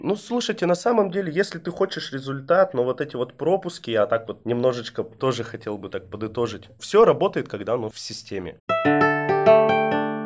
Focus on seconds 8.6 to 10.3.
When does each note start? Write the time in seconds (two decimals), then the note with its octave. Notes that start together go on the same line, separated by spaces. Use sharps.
8.69 E5
8.85 D3
9.01 A4
9.29 G4
9.46 A3
9.69 G5
9.91 D4